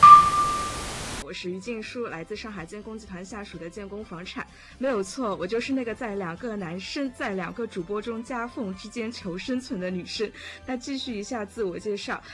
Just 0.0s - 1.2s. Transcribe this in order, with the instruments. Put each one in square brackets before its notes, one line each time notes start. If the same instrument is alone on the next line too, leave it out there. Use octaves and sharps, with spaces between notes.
[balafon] D6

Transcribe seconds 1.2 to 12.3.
我是于静书，来自上海建工集团下属的建工房产。没有错，我就是那个在两个男生在两个主播中夹缝之间求生存的女生。那继续一下自我介绍。